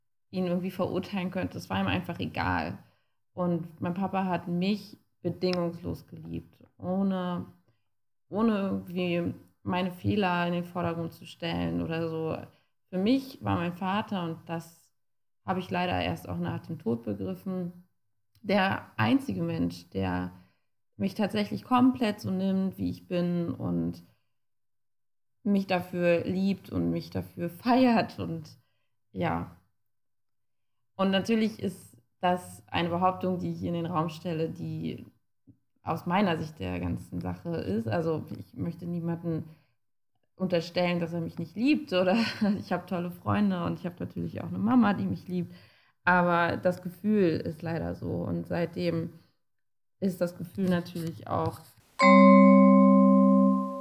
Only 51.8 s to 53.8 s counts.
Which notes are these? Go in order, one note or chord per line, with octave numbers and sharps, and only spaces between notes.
G3 C4 C#5 C6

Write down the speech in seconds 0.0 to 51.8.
ihn irgendwie verurteilen könnte. Es war ihm einfach egal. Und mein Papa hat mich bedingungslos geliebt, ohne, ohne irgendwie meine Fehler in den Vordergrund zu stellen oder so. Für mich war mein Vater, und das habe ich leider erst auch nach dem Tod begriffen, der einzige Mensch, der mich tatsächlich komplett so nimmt, wie ich bin und mich dafür liebt und mich dafür feiert und ja. Und natürlich ist das eine Behauptung, die ich in den Raum stelle, die aus meiner Sicht der ganzen Sache ist. Also ich möchte niemanden unterstellen, dass er mich nicht liebt oder ich habe tolle Freunde und ich habe natürlich auch eine Mama, die mich liebt. Aber das Gefühl ist leider so und seitdem ist das Gefühl natürlich auch